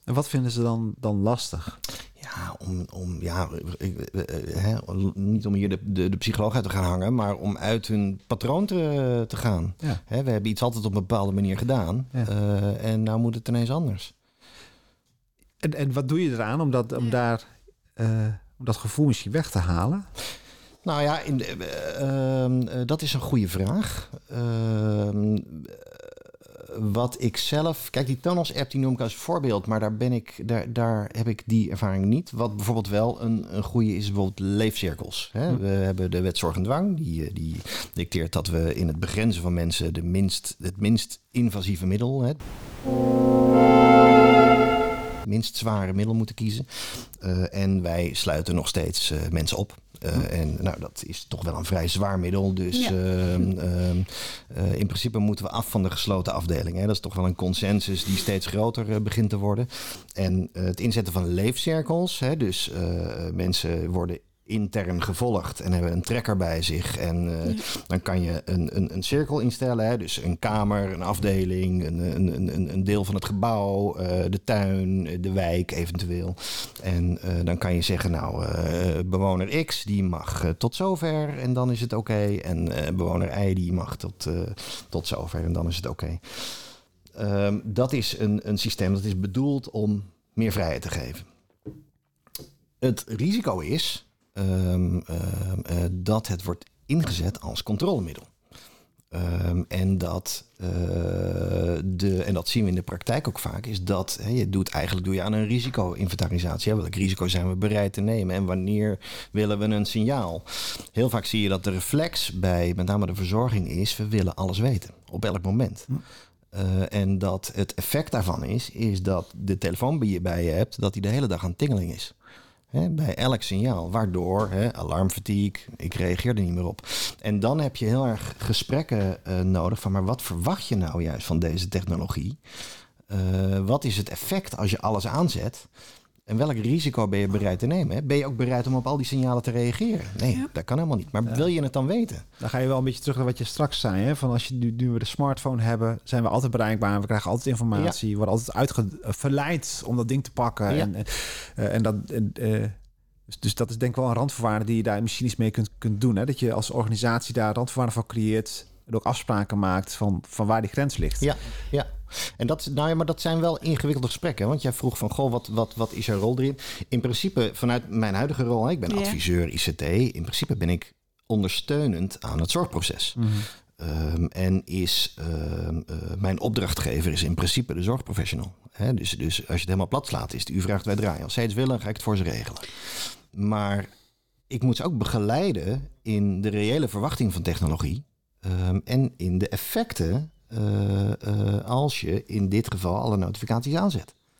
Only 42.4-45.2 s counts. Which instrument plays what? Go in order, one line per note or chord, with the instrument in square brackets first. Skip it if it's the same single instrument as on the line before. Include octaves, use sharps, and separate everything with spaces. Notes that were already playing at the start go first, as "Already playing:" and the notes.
[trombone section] B2 A#3 C4
[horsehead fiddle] A4 F5